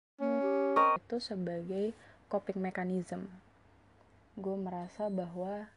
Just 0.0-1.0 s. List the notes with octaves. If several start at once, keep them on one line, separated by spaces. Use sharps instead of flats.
A#3 C#4
G4
C4 A#4 D#5 C#6